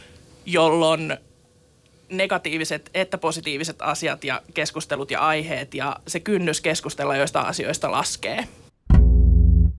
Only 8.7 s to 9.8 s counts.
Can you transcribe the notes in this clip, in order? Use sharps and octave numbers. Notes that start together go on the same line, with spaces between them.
A#1 E2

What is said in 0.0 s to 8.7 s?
jolloin negatiiviset että positiiviset asiat ja keskustelut ja aiheet ja se kynnys keskustella joista asioista laskee